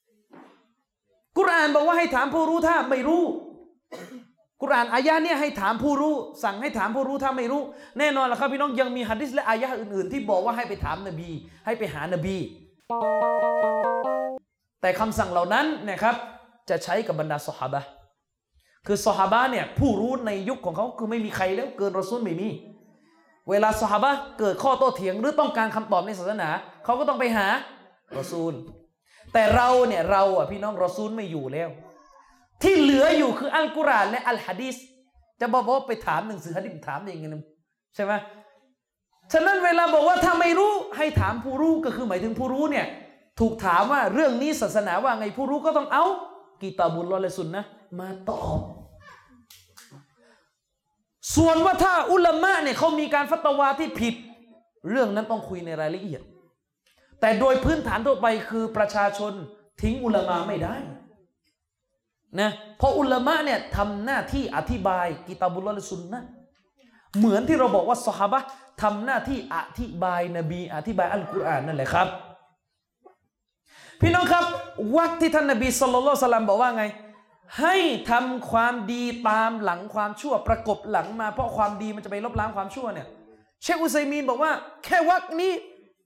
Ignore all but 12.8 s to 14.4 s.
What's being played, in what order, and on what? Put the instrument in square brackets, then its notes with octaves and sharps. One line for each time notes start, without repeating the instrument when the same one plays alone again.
[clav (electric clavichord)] A#3
[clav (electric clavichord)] A3 [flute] D#5
[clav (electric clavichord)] A#3
A#3
A3
[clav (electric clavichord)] A#3 [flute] C5
[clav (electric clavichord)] C4 [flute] D#5